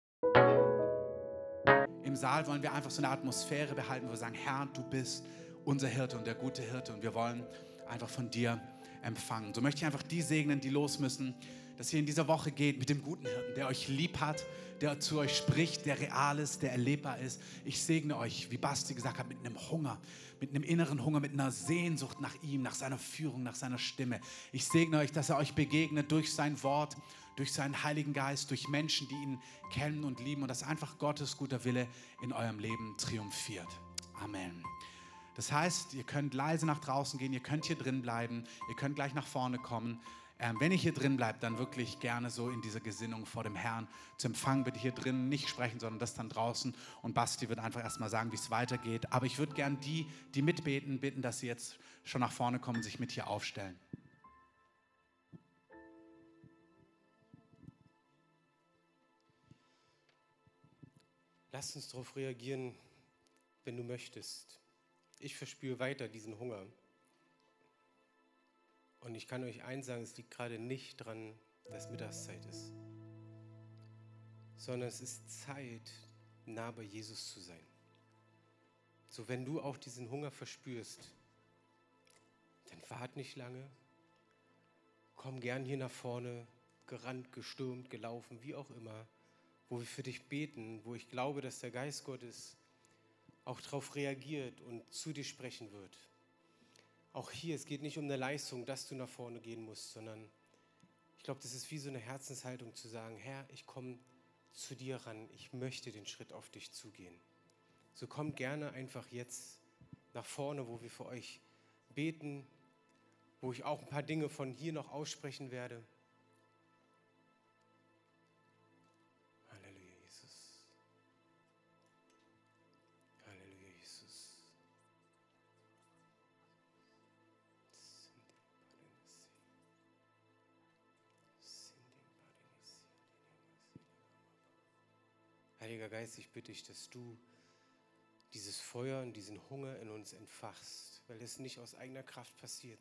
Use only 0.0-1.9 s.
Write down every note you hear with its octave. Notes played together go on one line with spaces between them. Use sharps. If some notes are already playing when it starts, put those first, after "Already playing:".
B4
B2 G#3 C#4 C#5
G#4
B4
D#5
C#3 G#3 D#4